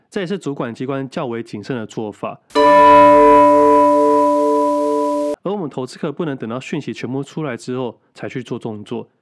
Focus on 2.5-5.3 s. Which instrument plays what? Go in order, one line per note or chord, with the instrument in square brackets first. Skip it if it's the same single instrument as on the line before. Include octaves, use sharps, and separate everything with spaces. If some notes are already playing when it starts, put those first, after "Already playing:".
[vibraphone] D4 A4 D5 B5